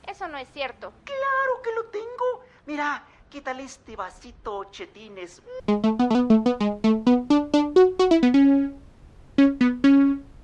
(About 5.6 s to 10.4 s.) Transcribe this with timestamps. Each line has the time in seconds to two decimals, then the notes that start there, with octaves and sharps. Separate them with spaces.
5.68 G#3
5.84 A3
5.99 B3
6.10 A3
6.15 B3
6.30 A3
6.46 B3
6.60 G#3
6.84 A3
7.07 B3
7.30 D4
7.54 D4
7.76 F#4
7.99 F#4
8.11 E4
8.23 B3
8.34 C#4
9.38 C#4
9.61 B3
9.84 C#4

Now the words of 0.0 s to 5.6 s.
Eso no es cierto. Claro que lo tengo. Mira, quítale este vasito chetines.